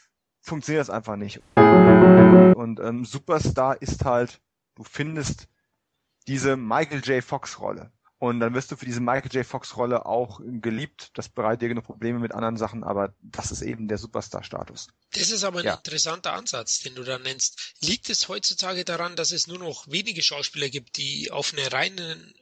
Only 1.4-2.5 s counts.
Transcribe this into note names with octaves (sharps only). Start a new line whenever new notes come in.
A2 G#4
F#3
A2
F#3
A2
F#3